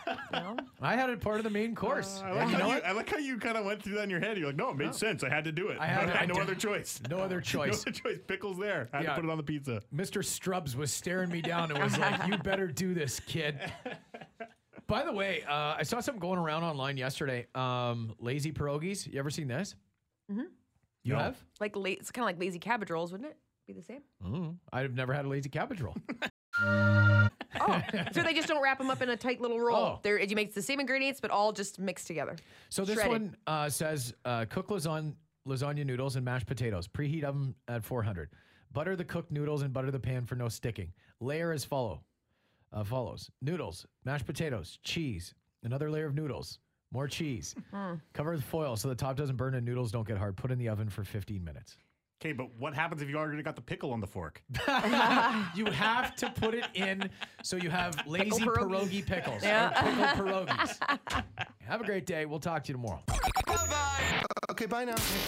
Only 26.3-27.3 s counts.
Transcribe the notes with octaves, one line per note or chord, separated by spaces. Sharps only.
G#2 D5 A#5 F6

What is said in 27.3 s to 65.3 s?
Oh, so they just don't wrap them up in a tight little roll. Oh. They're, you make the same ingredients, but all just mixed together. So this Shredded. one uh, says uh, cook lasagna, lasagna noodles and mashed potatoes. Preheat oven at 400. Butter the cooked noodles and butter the pan for no sticking. Layer as follow uh, follows: noodles, mashed potatoes, cheese, another layer of noodles, more cheese. Cover with foil so the top doesn't burn and noodles don't get hard. Put in the oven for 15 minutes. Okay, but what happens if you already got the pickle on the fork? You have to put it in so you have lazy pierogi. pierogi pickles. Yeah. Or pickle pierogies. have a great day. We'll talk to you tomorrow. Bye. Okay, bye now. Well,